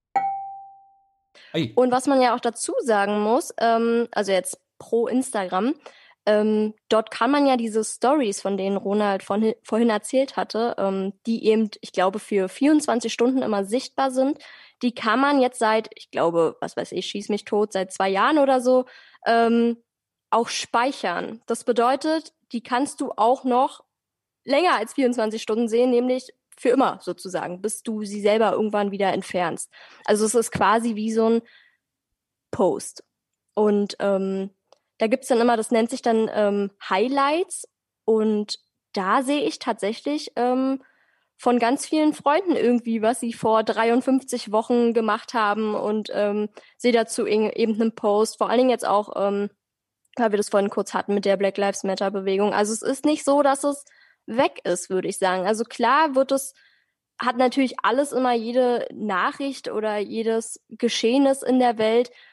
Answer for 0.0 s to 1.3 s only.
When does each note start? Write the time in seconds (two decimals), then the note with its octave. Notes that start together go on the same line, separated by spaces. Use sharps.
0.16 G5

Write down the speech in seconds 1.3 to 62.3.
Ei. Und was man ja auch dazu sagen muss, ähm, also jetzt pro Instagram. Ähm, dort kann man ja diese Stories, von denen Ronald von, vorhin erzählt hatte, ähm, die eben, ich glaube, für 24 Stunden immer sichtbar sind, die kann man jetzt seit, ich glaube, was weiß ich, schieß mich tot, seit zwei Jahren oder so, ähm, auch speichern. Das bedeutet, die kannst du auch noch länger als 24 Stunden sehen, nämlich für immer sozusagen, bis du sie selber irgendwann wieder entfernst. Also es ist quasi wie so ein Post. Und ähm, da gibt's dann immer, das nennt sich dann ähm, Highlights. Und da sehe ich tatsächlich ähm, von ganz vielen Freunden irgendwie, was sie vor 53 Wochen gemacht haben und ähm, sehe dazu eben einen Post, vor allen Dingen jetzt auch, ähm, weil wir das vorhin kurz hatten mit der Black Lives Matter Bewegung. Also es ist nicht so, dass es weg ist, würde ich sagen. Also klar wird es, hat natürlich alles immer jede Nachricht oder jedes Geschehnis in der Welt,